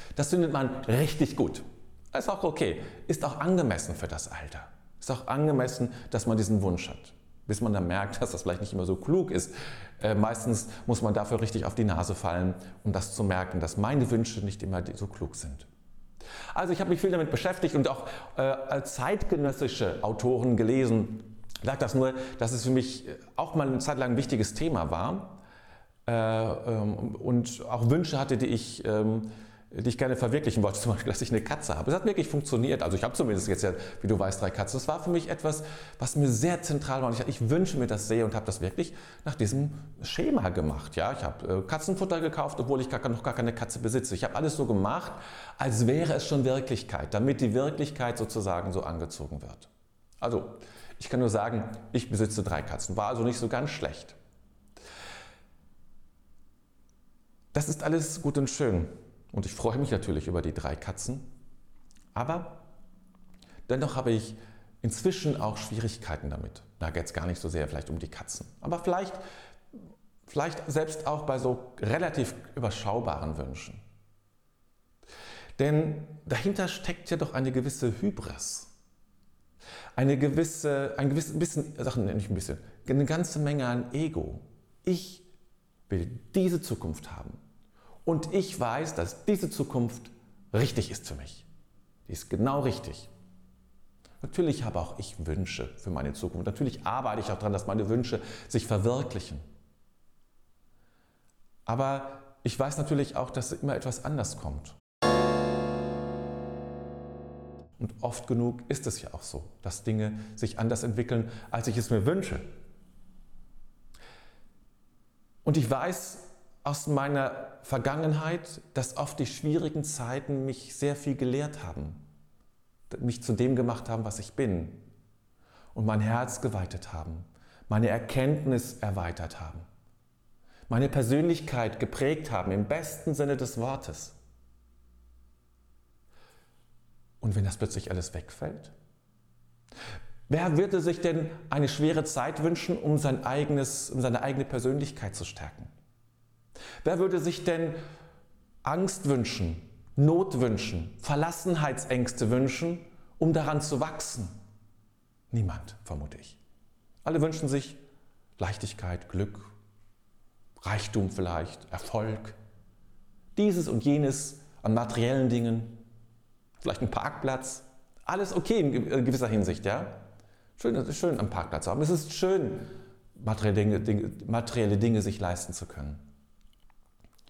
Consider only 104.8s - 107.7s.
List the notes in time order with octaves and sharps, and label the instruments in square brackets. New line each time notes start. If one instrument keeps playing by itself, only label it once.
[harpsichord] D2 B2 F4 C#5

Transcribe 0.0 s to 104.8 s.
Das findet man richtig gut. Ist auch okay. Ist auch angemessen für das Alter. Ist auch angemessen, dass man diesen Wunsch hat. Bis man dann merkt, dass das vielleicht nicht immer so klug ist. Äh, meistens muss man dafür richtig auf die Nase fallen, um das zu merken, dass meine Wünsche nicht immer so klug sind. Also ich habe mich viel damit beschäftigt und auch äh, zeitgenössische Autoren gelesen. Ich sage das nur, dass es für mich auch mal eine Zeit lang ein wichtiges Thema war äh, ähm, und auch Wünsche hatte, die ich ähm, die ich gerne verwirklichen wollte, zum Beispiel, dass ich eine Katze habe. Es hat wirklich funktioniert. Also ich habe zumindest jetzt ja, wie du weißt, drei Katzen. Das war für mich etwas, was mir sehr zentral war. Und ich, ich wünsche mir das sehr und habe das wirklich nach diesem Schema gemacht. Ja, ich habe äh, Katzenfutter gekauft, obwohl ich gar, noch gar keine Katze besitze. Ich habe alles so gemacht, als wäre es schon Wirklichkeit, damit die Wirklichkeit sozusagen so angezogen wird. Also, ich kann nur sagen, ich besitze drei Katzen. War also nicht so ganz schlecht. Das ist alles gut und schön. Und ich freue mich natürlich über die drei Katzen. Aber dennoch habe ich inzwischen auch Schwierigkeiten damit. Da geht es gar nicht so sehr vielleicht um die Katzen. Aber vielleicht, vielleicht selbst auch bei so relativ überschaubaren Wünschen. Denn dahinter steckt ja doch eine gewisse Hybris. Eine gewisse, ein gewisses bisschen, Sachen nicht ein bisschen, eine ganze Menge an Ego. Ich will diese Zukunft haben. Und ich weiß, dass diese Zukunft richtig ist für mich. Die ist genau richtig. Natürlich habe auch ich Wünsche für meine Zukunft. Natürlich arbeite ich auch daran, dass meine Wünsche sich verwirklichen. Aber ich weiß natürlich auch, dass immer etwas anders kommt.